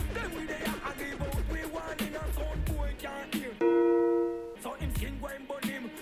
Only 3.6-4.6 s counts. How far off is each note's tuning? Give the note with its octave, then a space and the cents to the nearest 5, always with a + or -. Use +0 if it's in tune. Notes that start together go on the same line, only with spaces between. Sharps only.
F4 -35 A#4 +0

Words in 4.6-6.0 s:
So him skin go and burn him.